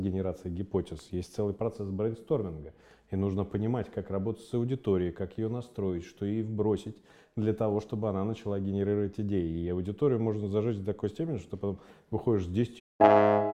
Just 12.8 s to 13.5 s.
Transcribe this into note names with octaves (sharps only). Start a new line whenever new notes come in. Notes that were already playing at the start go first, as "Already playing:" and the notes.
G#2 E5 G#5